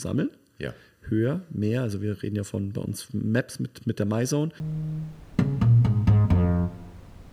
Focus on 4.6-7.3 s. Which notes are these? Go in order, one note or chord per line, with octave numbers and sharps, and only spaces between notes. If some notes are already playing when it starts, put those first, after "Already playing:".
Already playing: D#3
C#3
A#2
G#2
G#2
F2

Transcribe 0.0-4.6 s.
sammeln. Ja höher, mehr. Also wir reden ja von bei uns Maps mit, mit der MyZone,